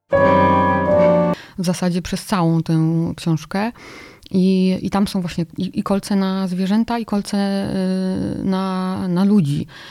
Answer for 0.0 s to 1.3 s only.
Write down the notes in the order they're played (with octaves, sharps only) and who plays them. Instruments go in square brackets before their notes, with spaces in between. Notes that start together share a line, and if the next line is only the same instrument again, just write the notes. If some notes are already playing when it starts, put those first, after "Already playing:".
[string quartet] F#2 D#3 G3 C4 [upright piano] C#5
[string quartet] F3 A#3 D4 F#4 [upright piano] D5